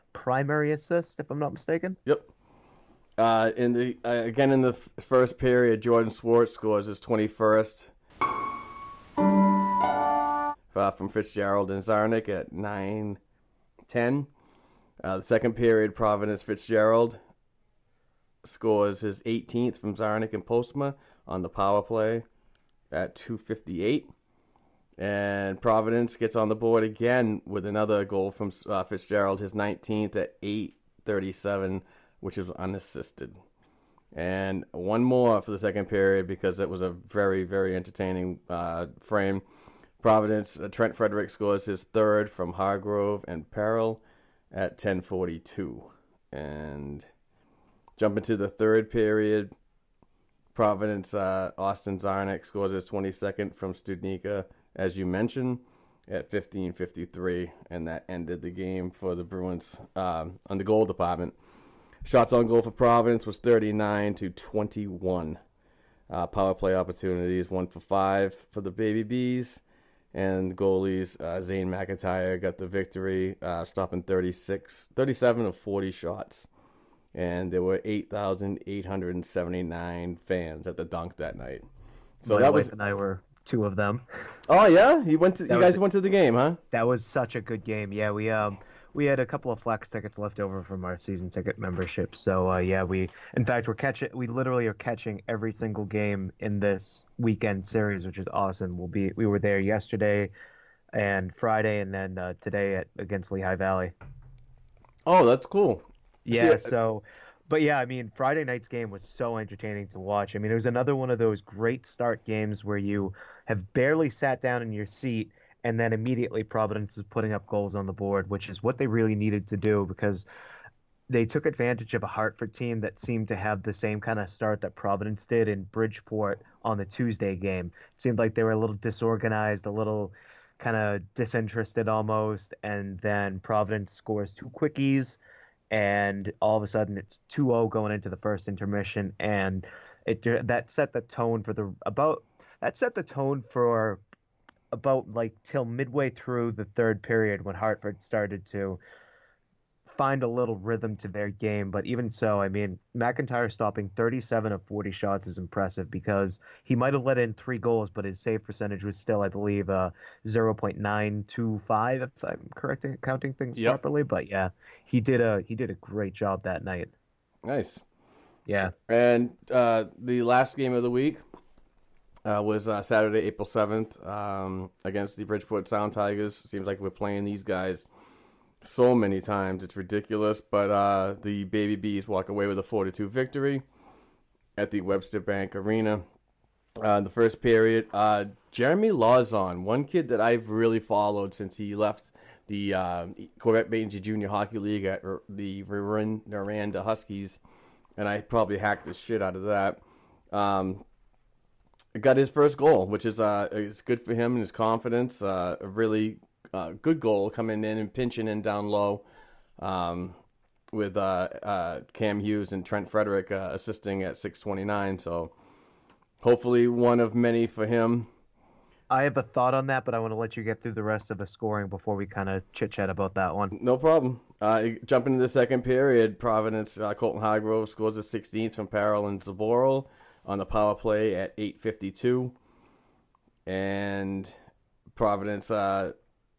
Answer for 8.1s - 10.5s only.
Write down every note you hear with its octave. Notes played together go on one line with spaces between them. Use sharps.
C#6
G3 D4 B5
D4 F5 F#5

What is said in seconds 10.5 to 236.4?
uh, from Fitzgerald and Czarnik at 9-10. Uh, the second period, Providence Fitzgerald scores his 18th from Czarnik and Postma on the power play at 258. And Providence gets on the board again with another goal from uh, Fitzgerald, his 19th at 8:37, which is unassisted. And one more for the second period because it was a very, very entertaining uh, frame. Providence, uh, Trent Frederic scores his third from Hargrove and Peril at 10:42. And jump into the third period. Providence, uh, Austin Czarnik scores his 22nd from Studnicka, as you mentioned, at 15:53, and that ended the game for the Bruins um, on the goal department. Shots on goal for Providence was 39 to 21. Uh, power play opportunities, one for five for the Baby Bees. And goalies, uh, Zane McIntyre got the victory, uh, stopping 36, 37 of 40 shots. And there were 8,879 fans at the dunk that night. So My that was. and I were two of them. Oh, yeah? You, went to, you guys went to the game, huh? That was such a good game. Yeah, we. Um, we had a couple of flex tickets left over from our season ticket membership. So uh, yeah, we in fact we're catching we literally are catching every single game in this weekend series, which is awesome. We'll be we were there yesterday and Friday, and then uh, today at against Lehigh Valley. Oh, that's cool. Yeah. So. But yeah, I mean, Friday night's game was so entertaining to watch. I mean, it was another one of those great start games where you have barely sat down in your seat and then immediately Providence is putting up goals on the board, which is what they really needed to do because they took advantage of a Hartford team that seemed to have the same kind of start that Providence did in Bridgeport on the Tuesday game. It seemed like they were a little disorganized, a little kind of disinterested almost, and then Providence scores two quickies, and all of a sudden it's 2-0 going into the first intermission, and it that set the tone for the about that set the tone for about like till midway through the third period when Hartford started to find a little rhythm to their game. But even so, I mean, McIntyre stopping 37 of 40 shots is impressive because he might have let in three goals, but his save percentage was still, I believe, uh, 0.925 if I'm correct counting things yep. properly. But yeah, he did a he did a great job that night. Nice. Yeah. And uh, the last game of the week uh, was uh, Saturday, April 7th, um, against the Bridgeport Sound Tigers. Seems like we're playing these guys so many times. It's ridiculous. But uh, the Baby Bees walk away with a 4 2 victory at the Webster Bank Arena. Uh, the first period, uh, Jeremy Lauzon, one kid that I've really followed since he left the uh, Corvette Bainji Junior Hockey League at the Noranda Huskies, and I probably hacked the shit out of that. Um, got his first goal, which is uh, is good for him and his confidence. Uh, really uh, good goal coming in and pinching in down low, um, with uh, uh, Cam Hughes and Trent Frederic uh, assisting at 6:29. So hopefully one of many for him. I have a thought on that, but I want to let you get through the rest of the scoring before we kind of chit chat about that one. No problem. Uh, jump into the second period. Providence, uh, Colton Hargrove scores the 16th from Parallel and Zboril on the power play at 8:52, and Providence uh,